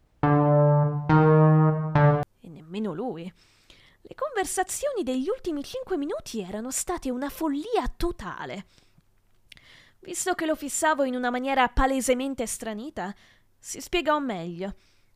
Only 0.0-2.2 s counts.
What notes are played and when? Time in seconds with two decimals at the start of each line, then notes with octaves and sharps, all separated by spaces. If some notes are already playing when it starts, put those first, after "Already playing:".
0.23 D3
1.09 D#3
1.95 D3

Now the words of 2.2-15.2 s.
e nemmeno lui. Le conversazioni degli ultimi cinque minuti erano state una follia totale. Visto che lo fissavo in una maniera palesemente stranita, si spiegò meglio.